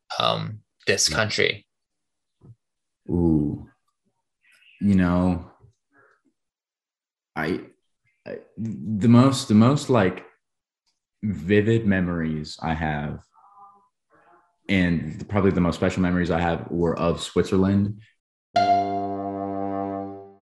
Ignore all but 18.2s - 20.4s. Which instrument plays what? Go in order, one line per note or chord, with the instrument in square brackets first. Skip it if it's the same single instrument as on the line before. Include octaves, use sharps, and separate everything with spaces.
[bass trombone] G2 [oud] F5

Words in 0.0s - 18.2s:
um this country? Ooh, you know, I, I the most the most like vivid memories I have and probably the most special memories I have were of Switzerland,